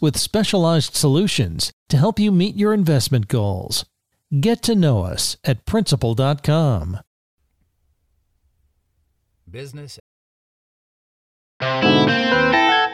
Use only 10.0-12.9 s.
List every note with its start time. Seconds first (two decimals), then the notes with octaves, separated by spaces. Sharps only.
11.62 C3
11.82 G#2 B2 D3 E4
12.08 A#3 C4 C5
12.32 D#2 B4
12.53 E4 A4 G5 A#6
12.69 F#5 G#6